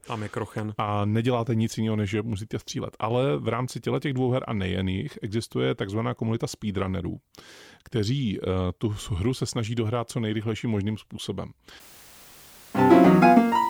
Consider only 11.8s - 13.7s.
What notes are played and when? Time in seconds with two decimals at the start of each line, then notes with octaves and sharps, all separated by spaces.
12.75 G2 C3 A5
12.89 F#3 C4 C#4 E4 F4
13.04 E2 F#3 D#4
13.21 B3 F4 F5 G#5
13.36 A#3
13.52 A#5 B5